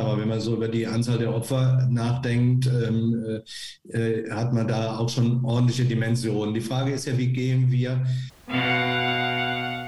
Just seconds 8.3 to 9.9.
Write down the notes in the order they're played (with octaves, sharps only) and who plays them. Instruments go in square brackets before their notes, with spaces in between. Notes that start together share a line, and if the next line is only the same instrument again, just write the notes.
[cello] B2 [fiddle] F5 F#5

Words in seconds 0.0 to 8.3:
Aber wenn man so über die Anzahl der Opfer nachdenkt, ähm, äh, äh, hat man da auch schon ordentliche Dimensionen. Die Frage ist ja, wie gehen wir